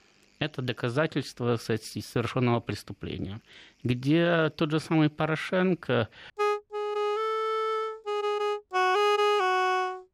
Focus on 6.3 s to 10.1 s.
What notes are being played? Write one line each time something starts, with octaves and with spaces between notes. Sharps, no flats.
G#4
G#4
G#4
A4
G#4
G#4
G#4
F#4
G#4
G#4
F#4